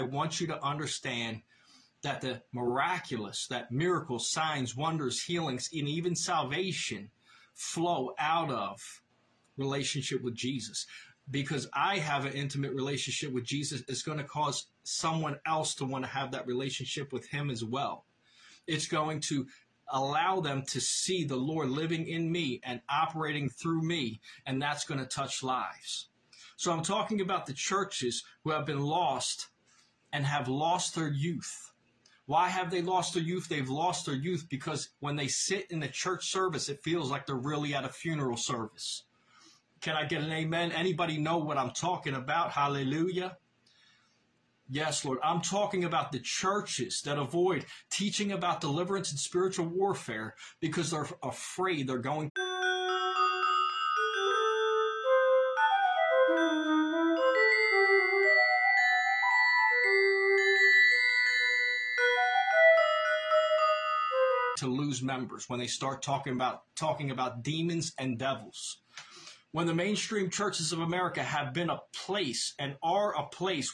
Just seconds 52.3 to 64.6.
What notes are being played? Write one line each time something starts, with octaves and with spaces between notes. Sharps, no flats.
F#4 G6
F#6
E6
D#6
E6
E6
A4 F#6
G4 G6
B4
A4 G6
C5
A5 F#6
G5
F#5
E5
C5
E4
G6
D#4
D#4
E4
C5 E6
A4 B6
A4 C7
G4
G4
F#4
G4
D#5 B6
F#5
F#5
G5
F#5 A6
G5
B5
A5 B6
B5
A5
B4
G4 C7
A6
B6
A6
B6
B4 C7
B6
A6
B4 F#6
F#5
G5
E5 F#6
D#5 E6
F#6
E6
D#6
C5
B4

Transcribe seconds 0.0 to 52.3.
want you to understand that the miraculous, that miracles, signs, wonders, healings, and even salvation flow out of relationship with Jesus. Because I have an intimate relationship with Jesus, it's going to cause someone else to want to have that relationship with Him as well. It's going to allow them to see the Lord living in me and operating through me, and that's going to touch lives. So I'm talking about the churches who have been lost and have lost their youth. Why have they lost their youth? They've lost their youth because when they sit in the church service, it feels like they're really at a funeral service. Can I get an amen? Anybody know what I'm talking about? Hallelujah. Yes, Lord. I'm talking about the churches that avoid teaching about deliverance and spiritual warfare because they're afraid they're going